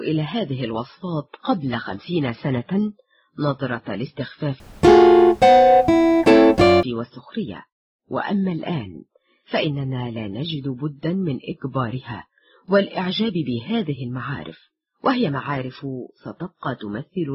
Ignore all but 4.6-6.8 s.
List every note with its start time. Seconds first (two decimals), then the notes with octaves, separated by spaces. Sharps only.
4.83 A3 F4 F#4 G#4
5.42 B3 C5 F#5
5.88 E4
6.26 A3 C4 E4 A4 C#5 G5
6.58 F#2 F4 D5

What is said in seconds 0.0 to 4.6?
إلى هذه الوصفات قبل خمسين سنة نظرة الاستخفاف